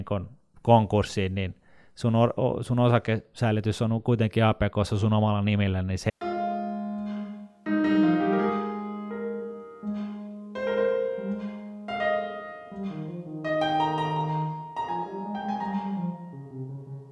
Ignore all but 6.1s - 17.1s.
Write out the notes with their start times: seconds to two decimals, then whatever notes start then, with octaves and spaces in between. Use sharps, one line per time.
6.21 G#3 F4
7.66 G#3 D#4
7.84 G3 D#4
8.02 F3 F4
8.20 G3 G4
8.33 A#4
8.38 G#3 G#4
9.11 A#4
9.83 G#3
10.55 C5
10.67 A#4
10.77 C5
11.18 G3
11.27 G#3
11.88 F5
12.00 D#5
12.71 G3
12.90 D#3
13.08 F3
13.26 D#3
13.43 D#3 D#5
13.61 G5
13.80 A#5
13.98 A#5
14.16 A#5
14.76 A#5
14.88 F3 G#5
15.06 G3
15.25 G#3
15.35 G5
15.43 G#3
15.48 G#5
15.60 G3 A#5
15.79 G3
15.97 F3
16.33 C#3
16.51 C3
16.69 C#3
16.87 C#3